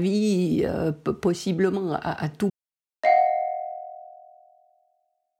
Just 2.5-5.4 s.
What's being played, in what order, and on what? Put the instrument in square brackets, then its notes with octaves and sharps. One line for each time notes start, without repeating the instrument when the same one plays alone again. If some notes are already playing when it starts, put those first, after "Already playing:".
[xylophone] D#5 F5 F#5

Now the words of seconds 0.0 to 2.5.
vie euh, possiblement à, tout